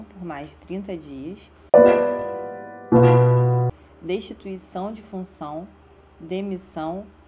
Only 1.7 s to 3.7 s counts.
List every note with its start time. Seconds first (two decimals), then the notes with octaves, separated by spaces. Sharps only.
1.74 B3 F4 B4 D5
2.92 B2 B3 F4